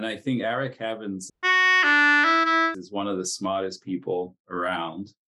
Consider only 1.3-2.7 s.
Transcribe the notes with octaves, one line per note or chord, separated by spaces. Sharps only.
F#4
D4
E4
E4